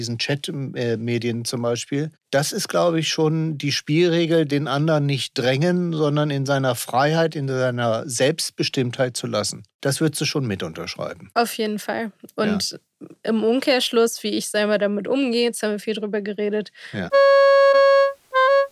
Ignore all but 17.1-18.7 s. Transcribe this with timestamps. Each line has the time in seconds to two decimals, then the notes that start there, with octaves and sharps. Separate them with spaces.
17.13 C#5
17.74 C#5
18.34 C5
18.48 C#5